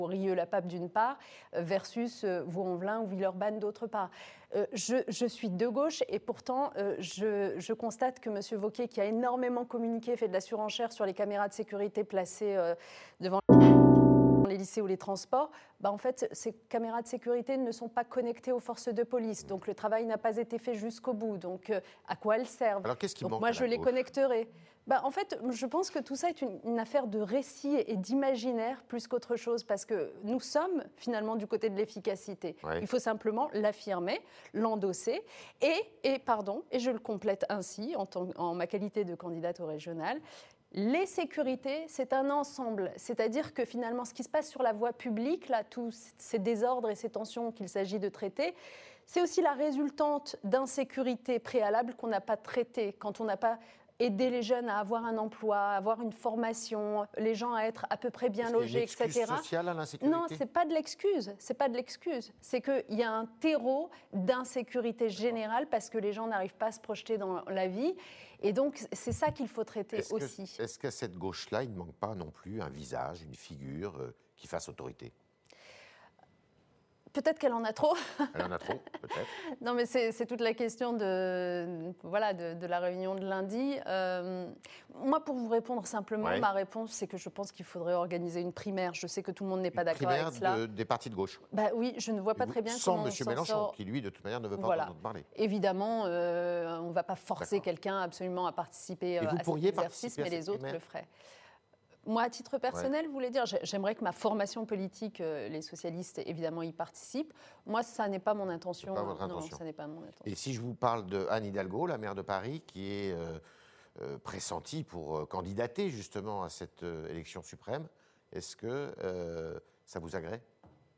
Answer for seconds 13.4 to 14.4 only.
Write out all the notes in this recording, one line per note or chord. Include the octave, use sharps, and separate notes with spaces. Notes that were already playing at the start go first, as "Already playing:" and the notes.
C2 C3 F#3 B3 D4